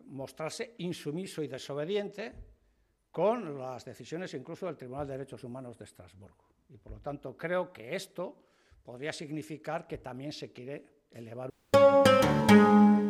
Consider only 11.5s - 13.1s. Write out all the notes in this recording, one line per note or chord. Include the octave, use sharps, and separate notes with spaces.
C#4
C4
D2
G#3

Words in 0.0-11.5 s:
mostrarse insumiso y desobediente con las decisiones incluso del Tribunal de Derechos Humanos de Estrasburgo. Y por lo tanto creo que esto podría significar que también se quiere elevar